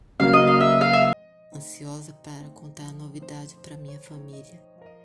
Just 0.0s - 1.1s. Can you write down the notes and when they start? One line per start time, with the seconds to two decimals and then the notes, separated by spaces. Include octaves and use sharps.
0.20 C#3 F#3 A#3 F5
0.33 D#5
0.47 F5
0.61 E5
0.81 F5
0.93 E5